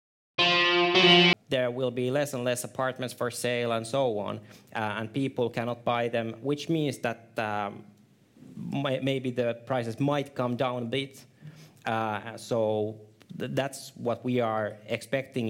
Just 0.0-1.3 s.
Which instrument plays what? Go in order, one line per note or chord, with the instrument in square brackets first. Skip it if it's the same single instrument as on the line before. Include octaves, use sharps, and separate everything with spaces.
[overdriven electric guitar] F3
F#3
F3